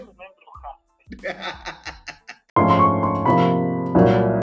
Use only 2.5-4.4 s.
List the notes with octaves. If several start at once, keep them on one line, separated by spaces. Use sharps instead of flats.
G#2 F3 A3 C#4 C6
C6
C#6
C6
C3 F3 A#3 B5
C2 A#2 F#3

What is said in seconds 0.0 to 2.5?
embrujaste.